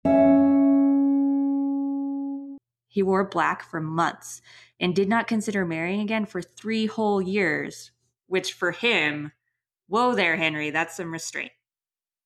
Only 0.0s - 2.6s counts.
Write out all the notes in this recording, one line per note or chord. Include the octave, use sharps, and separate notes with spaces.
C#4 E5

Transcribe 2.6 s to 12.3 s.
He wore black for months and did not consider marrying again for three whole years which for him, whoa there, Henry, that's some restraint.